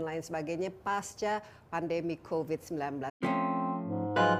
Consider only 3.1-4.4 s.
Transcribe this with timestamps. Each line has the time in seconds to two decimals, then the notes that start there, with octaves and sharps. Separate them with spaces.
3.23 F3 A3 C4 C#4
3.86 G#2
4.16 F3 F#3 G#3 F4 B4 F#6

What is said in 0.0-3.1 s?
lain sebagainya pasca pandemi COVID-19